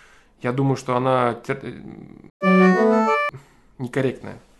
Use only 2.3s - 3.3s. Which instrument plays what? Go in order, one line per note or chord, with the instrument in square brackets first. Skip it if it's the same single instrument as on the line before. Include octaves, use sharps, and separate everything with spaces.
[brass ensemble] F#3 [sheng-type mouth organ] D5
[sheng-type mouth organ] F#4
[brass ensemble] A3 [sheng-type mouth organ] B3
[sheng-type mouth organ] A4
D5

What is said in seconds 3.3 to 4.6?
некорректная.